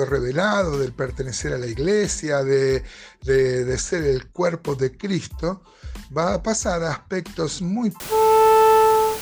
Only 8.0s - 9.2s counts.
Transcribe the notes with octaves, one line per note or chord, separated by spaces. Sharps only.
A4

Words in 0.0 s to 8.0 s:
revelado, del pertenecer a la iglesia, de, de ser el cuerpo de Cristo va a pasar a aspectos muy